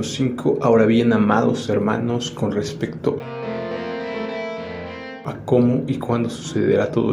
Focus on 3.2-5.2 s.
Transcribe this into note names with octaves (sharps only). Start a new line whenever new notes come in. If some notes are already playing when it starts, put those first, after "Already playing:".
Already playing: C3 A#3 C4
F3 A3
A#3 C4
E4
A3
E4
F2
C4